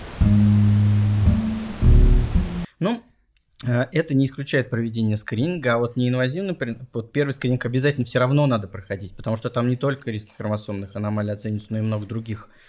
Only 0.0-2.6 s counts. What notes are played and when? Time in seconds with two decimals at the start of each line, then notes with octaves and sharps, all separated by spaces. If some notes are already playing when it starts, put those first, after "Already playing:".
0.21 G#2
1.26 G3 A3
1.82 D1 B1
2.35 F3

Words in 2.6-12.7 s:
Ну, это не исключает проведение скрининга, а вот неинвазивный, вот первый скрининг обязательно все равно надо проходить, потому что там не только риски хромосомных аномалий оцениваются, но и много других